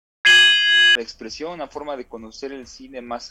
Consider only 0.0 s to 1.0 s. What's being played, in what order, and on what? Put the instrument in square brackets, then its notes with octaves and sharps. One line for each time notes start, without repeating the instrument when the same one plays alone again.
[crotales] G#6 C7 D#7 F#7 G7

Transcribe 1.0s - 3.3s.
de expresión, una forma de conocer el cine más